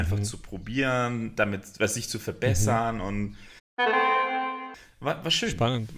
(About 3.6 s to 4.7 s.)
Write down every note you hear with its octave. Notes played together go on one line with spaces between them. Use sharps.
B3
A3
C4